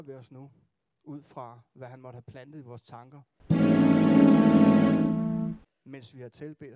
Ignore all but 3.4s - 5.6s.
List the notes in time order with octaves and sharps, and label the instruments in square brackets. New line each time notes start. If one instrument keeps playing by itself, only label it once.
[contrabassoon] G#1 [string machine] G#2 C#4 [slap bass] E3 G3 A#3 [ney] A3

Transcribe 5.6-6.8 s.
mens vi har tilbedt